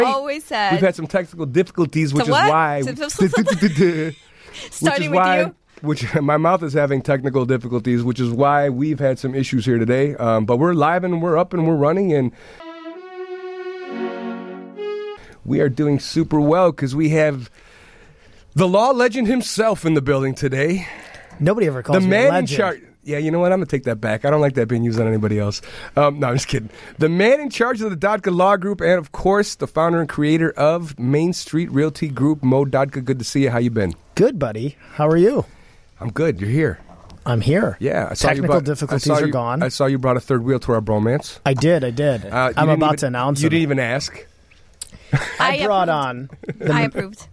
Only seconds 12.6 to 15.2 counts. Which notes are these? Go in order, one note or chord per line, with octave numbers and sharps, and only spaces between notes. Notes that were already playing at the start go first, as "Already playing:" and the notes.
Already playing: E4
F#4
F#3 A#3 C#4
G#4